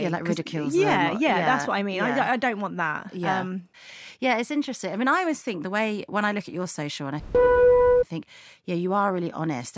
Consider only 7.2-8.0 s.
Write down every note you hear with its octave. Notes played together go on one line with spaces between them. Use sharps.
B4